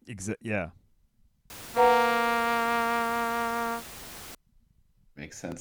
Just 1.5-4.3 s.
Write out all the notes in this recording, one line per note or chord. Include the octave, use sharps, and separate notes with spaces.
A#3 B4 F#5 A#5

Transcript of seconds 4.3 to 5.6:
Makes sense.